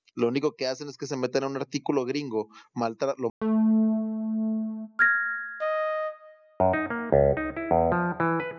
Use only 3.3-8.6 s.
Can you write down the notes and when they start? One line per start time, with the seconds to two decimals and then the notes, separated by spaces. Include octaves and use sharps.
3.41 A3
4.99 F6 G#6 A#6
5.62 D#5
6.60 F#2
6.73 D#4
6.90 A#3
7.12 C#2
7.37 D#4
7.57 E4
7.71 E2
7.92 F3
8.20 E3
8.40 B4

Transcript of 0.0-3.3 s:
lo único que hacen es que se meten a un artículo gringo, mal tra- lo,